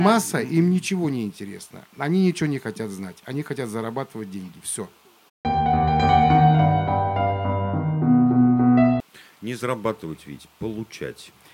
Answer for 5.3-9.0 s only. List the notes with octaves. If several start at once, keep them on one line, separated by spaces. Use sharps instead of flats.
D#2 G5
F#5
D#2
G5
D#2 G5
F#5
D#3 F#5
F5
G2 F#5
G2 G5
G2 F5
G2
D#3
B2
B2
B2
E5